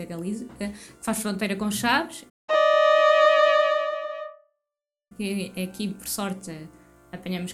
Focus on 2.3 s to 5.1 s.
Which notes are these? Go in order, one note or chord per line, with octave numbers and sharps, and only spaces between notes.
D5 D#5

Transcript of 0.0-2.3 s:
Galícia, que faz fronteira com Chaves,